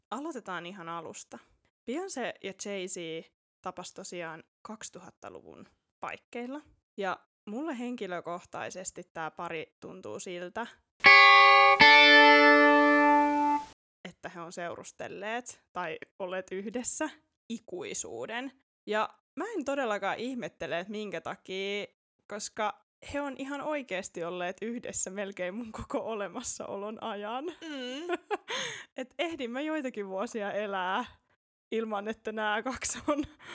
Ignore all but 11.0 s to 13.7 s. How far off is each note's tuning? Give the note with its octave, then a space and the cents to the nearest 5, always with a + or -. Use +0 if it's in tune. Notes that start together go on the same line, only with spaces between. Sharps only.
G4 +35 C#5 +0
D4 -10 A4 +0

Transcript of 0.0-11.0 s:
Aloitetaan ihan alusta. Beyoncé ja Jay-Z tapas tosiaan 2000-luvun paikkeilla. Ja mulle henkilökohtaisesti tämä pari tuntuu siltä,